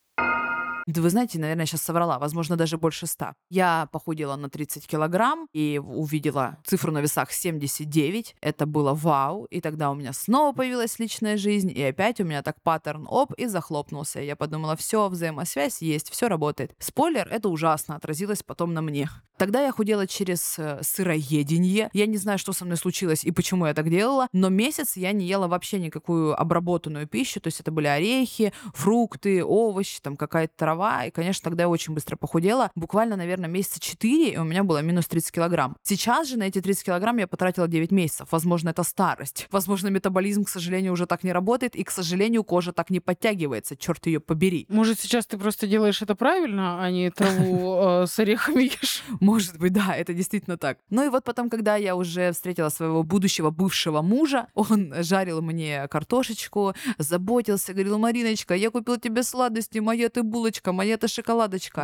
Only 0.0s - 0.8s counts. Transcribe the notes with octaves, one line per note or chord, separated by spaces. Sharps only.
A#5 D#6 F6 C7 D#7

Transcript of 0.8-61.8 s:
Да вы знаете, наверное, я сейчас соврала, возможно, даже больше 100. Я похудела на 30 килограмм и увидела цифру на весах 79. Это было вау. И тогда у меня снова появилась личная жизнь, и опять у меня так паттерн оп, и захлопнулся. Я подумала, все, взаимосвязь есть, все работает. Спойлер, это ужасно отразилось потом на мне. Тогда я худела через э, сыроедение. Я не знаю, что со мной случилось и почему я так делала, но месяц я не ела вообще никакую обработанную пищу, то есть это были орехи, фрукты, овощи, там какая-то трава, и, конечно, тогда я очень быстро похудела. Буквально, наверное, месяца 4, и у меня было минус 30 килограмм. Сейчас же на эти 30 килограмм я потратила 9 месяцев. Возможно, это старость. Возможно, метаболизм, к сожалению, уже так не работает, и, к сожалению, кожа так не подтягивается. Черт ее побери. Может, сейчас ты просто делаешь это правильно, а не траву э, с орехами ешь? Может быть, да, это действительно так. Ну и вот потом, когда я уже встретила своего будущего бывшего мужа, он жарил мне картошечку, заботился, говорил, Мариночка, я купил тебе сладости, моя ты булочка, моя ты шоколадочка.